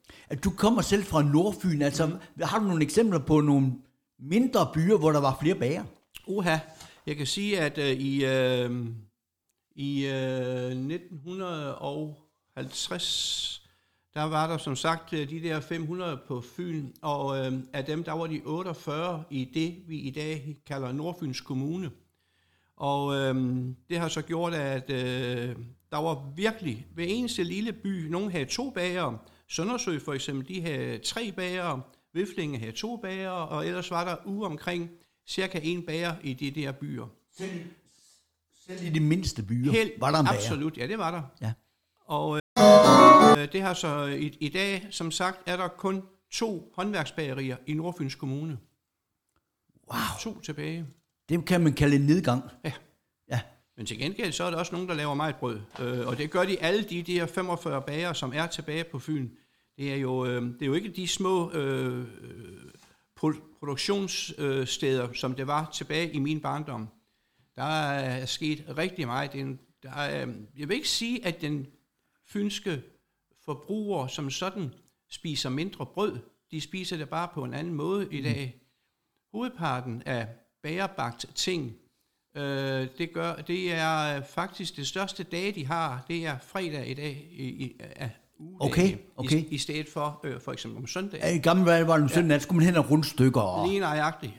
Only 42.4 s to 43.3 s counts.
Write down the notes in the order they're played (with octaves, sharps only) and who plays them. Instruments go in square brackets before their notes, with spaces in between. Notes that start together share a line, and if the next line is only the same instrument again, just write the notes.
[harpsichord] G#3 A#3 B3
[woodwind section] F#2 C3 F#3 [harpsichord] C4 D4
[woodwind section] D#4 F#4 C#6
[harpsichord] D2 D5 [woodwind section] F#4 A4 B4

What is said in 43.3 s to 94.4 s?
øh, det har så i, i dag, som sagt, er der kun to håndværksbagerier i Nordfyns Kommune. Wow, To tilbage. det kan man kalde en nedgang. Ja. Ja. Men til gengæld så er der også nogen, der laver meget brød. Øh, og det gør de alle de der 45 bager, som er tilbage på Fyn. Det er jo, øh, det er jo ikke de små øh, pro- produktionssteder, som det var tilbage i min barndom. Der er sket rigtig meget. Det er en- Der er, øh, jeg vil ikke sige, at den fynske forbruger som sådan spiser mindre brød. De spiser det bare på en anden måde i dag. Hovedparten af bagerbagt ting, øh, det, gør, det er faktisk det største dag, de har, det er fredag i dag i, i, af ugedage, Okay, okay. I, i stedet for øh, for eksempel om søndag. Ja, I gamle dage var det om søndag, nat, skulle man hen og rundstykker, og, Lige nøjagtigt.